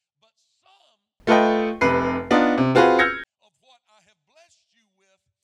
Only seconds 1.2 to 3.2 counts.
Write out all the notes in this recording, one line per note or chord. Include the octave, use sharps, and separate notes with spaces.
A3 F4 A4 B4 D#5 G5
F1 C3 B4 C7
B3 D4 D#4 F4
C3
C4 F4 F#4 G#4 B4
E6 F6 G6 G#6 A#6 C#7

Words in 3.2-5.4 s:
of what I have blessed you with,